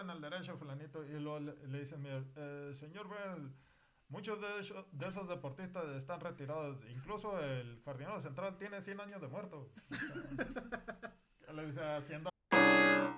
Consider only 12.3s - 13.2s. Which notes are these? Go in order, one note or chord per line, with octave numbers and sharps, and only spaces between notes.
C2 C#4 D4 G#4